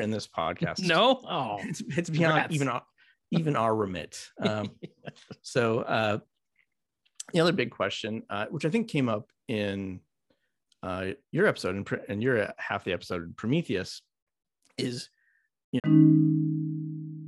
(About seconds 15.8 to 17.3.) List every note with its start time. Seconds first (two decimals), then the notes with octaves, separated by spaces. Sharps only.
15.84 D#3 G#3 C#4 D#4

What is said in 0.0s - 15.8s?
in this podcast. No. Oh. it's, it's beyond Congrats. even our, even our remit. Um, so uh, the other big question, uh, which I think came up in uh, your episode and, and your half the episode in Prometheus, is you